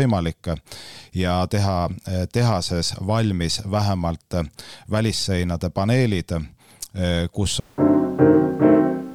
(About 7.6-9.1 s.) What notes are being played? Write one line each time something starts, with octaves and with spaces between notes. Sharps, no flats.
D3 F#3 A3 C4 D#4
D#3 F#3 A3 C4
D#3 F#3 A3 C4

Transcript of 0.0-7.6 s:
võimalik ja teha tehases valmis vähemalt välisseinade paneelid kus